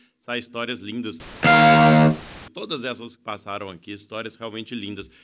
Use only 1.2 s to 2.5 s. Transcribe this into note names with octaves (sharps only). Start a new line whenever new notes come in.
D#2 F5